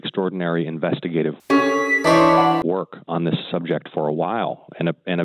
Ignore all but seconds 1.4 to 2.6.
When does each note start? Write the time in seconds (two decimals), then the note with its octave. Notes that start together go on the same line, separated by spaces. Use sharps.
1.50 C#4 G4 A4 A#4 B6
2.04 E3 D4 D#4 C5 C#5
2.33 B4 F#5 B5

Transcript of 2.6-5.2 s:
work on this subject for a while. And a, and a